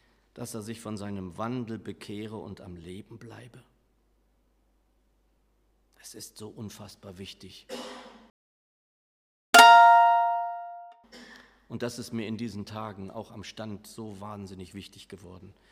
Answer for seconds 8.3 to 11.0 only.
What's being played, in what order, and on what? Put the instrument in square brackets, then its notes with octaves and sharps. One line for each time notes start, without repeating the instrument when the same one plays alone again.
[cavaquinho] F5 A#5